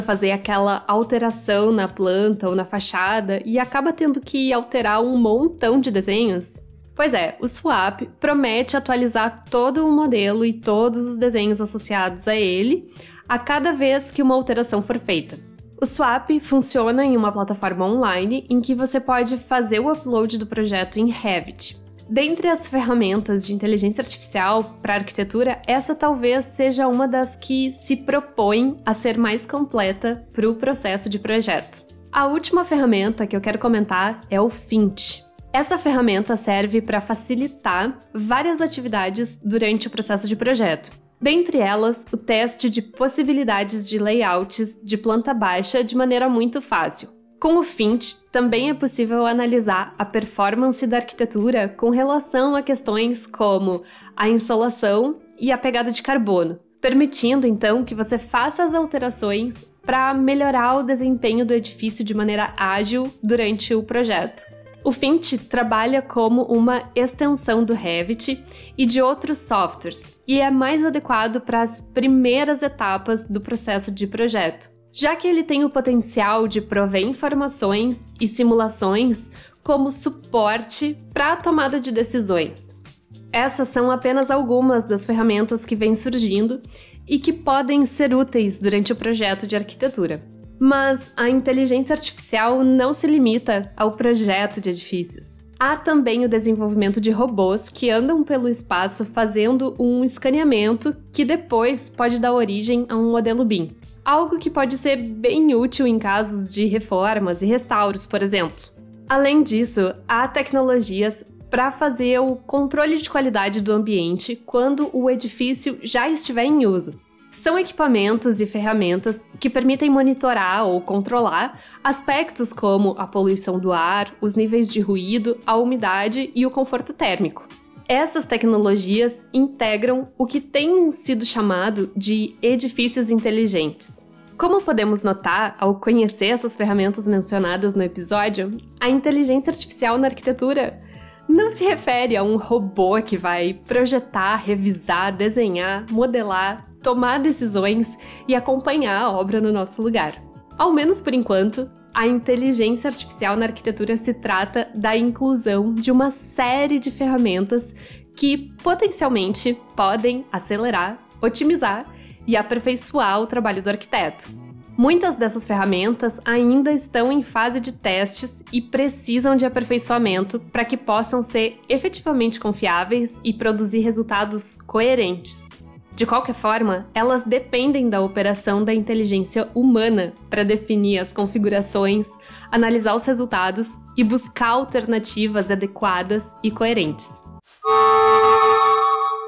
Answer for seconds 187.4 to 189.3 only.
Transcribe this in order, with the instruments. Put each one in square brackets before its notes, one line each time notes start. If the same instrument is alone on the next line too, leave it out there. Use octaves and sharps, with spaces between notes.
[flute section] A4 G5 C#6 D#6